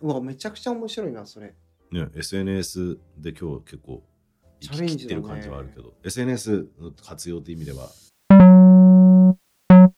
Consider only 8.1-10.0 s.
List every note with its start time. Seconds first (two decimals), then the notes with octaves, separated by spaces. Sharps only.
8.30 G3
8.40 F#3
9.70 F#3